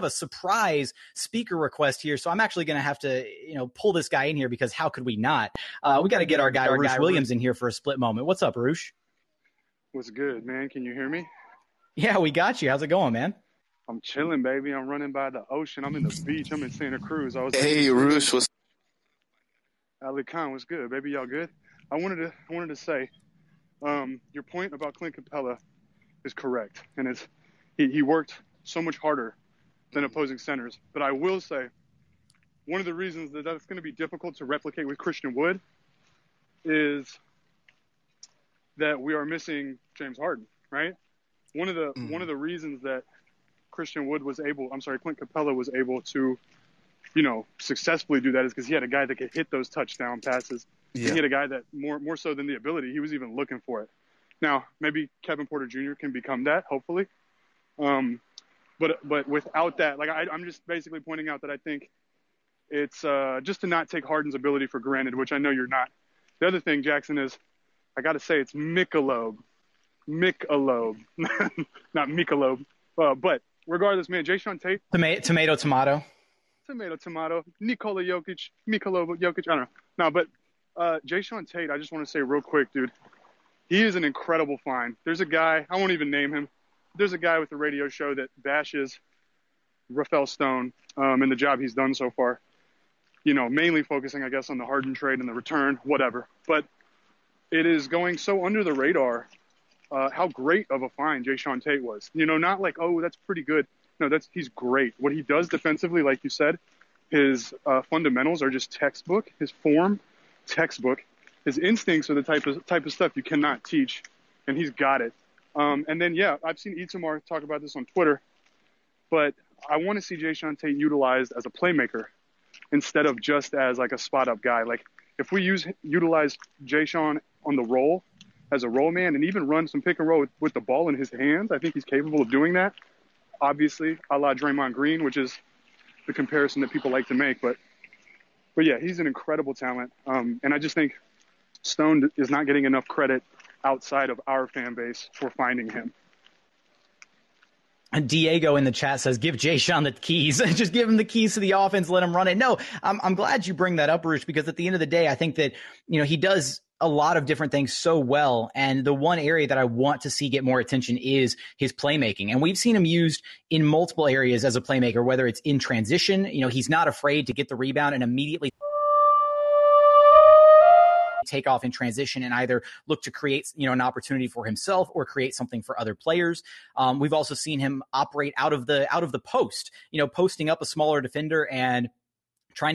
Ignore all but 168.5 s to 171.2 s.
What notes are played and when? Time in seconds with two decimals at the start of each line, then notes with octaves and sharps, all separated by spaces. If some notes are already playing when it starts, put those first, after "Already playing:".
168.63 D5
170.12 D#5
170.61 F5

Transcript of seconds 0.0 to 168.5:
a surprise speaker request here, so I'm actually going to have to you know pull this guy in here because how could we not? Uh, we got to get our guy, our Roosh guy Williams in here for a split moment. What's up, Roosh? What's good, man? Can you hear me? Yeah, we got you. How's it going, man? I'm chilling, baby. I'm running by the ocean. I'm in the beach. I'm in Santa Cruz. I was hey, Roosh, what's Alykhan, what's good, baby? Y'all good? I wanted to I wanted to say um, your point about Clint Capela is correct, and it's he, he worked so much harder than opposing centers. But I will say one of the reasons that that's going to be difficult to replicate with Christian Wood is that we are missing James Harden, right? One of the mm. one of the reasons that Christian Wood was able, I'm sorry, Clint Capela was able to, you know, successfully do that is because he had a guy that could hit those touchdown passes yeah. He had a guy that more more so than the ability, he was even looking for it. Now, maybe Kevin Porter Jr. can become that, hopefully. Um, but but without that, like I, I'm just basically pointing out that I think it's uh, just to not take Harden's ability for granted, which I know you're not. The other thing, Jackson, is I got to say it's Michelob, Michelob, not Michelob. Uh, but regardless, man, Jae'Sean Tate. Tomato, tomato, tomato. Tomato, tomato. Nikola Jokic, Michelob Jokic. I don't know. No, but uh, Jae'Sean Tate, I just want to say real quick, dude. He is an incredible find. There's a guy, I won't even name him. There's a guy with a radio show that bashes Rafael Stone um, and the job he's done so far. You know, mainly focusing, I guess, on the Harden trade and the return, whatever. But it is going so under the radar uh, how great of a find Jae'Sean Tate was. You know, not like, oh, that's pretty good. No, that's he's great. What he does defensively, like you said, his uh, fundamentals are just textbook. His form, textbook. His instincts are the type of type of stuff you cannot teach, and he's got it. Um, and then, yeah, I've seen Itamar talk about this on Twitter, but I want to see Jae'Sean Tate utilized as a playmaker instead of just as like a spot up guy. Like if we use utilize Jae'Sean on the roll as a roll man and even run some pick and roll with, with the ball in his hands, I think he's capable of doing that. Obviously, a la Draymond Green, which is the comparison that people like to make, but but yeah, he's an incredible talent. Um, and I just think Stone is not getting enough credit outside of our fan base for finding him. Diego in the chat says, give Jae'Sean the keys. Just give him the keys to the offense. Let him run it. No, I'm, I'm glad you bring that up, Roosh, because at the end of the day, I think that, you know, he does a lot of different things so well. And the one area that I want to see get more attention is his playmaking. And we've seen him used in multiple areas as a playmaker, whether it's in transition, you know, he's not afraid to get the rebound and immediately